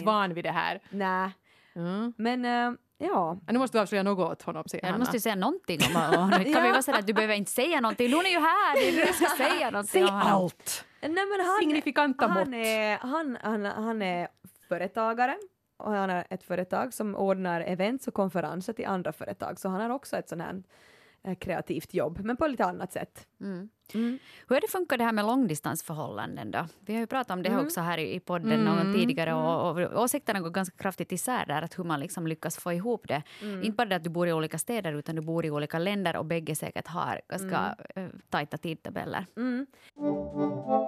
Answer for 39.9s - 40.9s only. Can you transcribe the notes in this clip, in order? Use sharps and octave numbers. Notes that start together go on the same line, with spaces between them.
D3 G3 D4
D2
D3 G3 D4
C3
A3 C4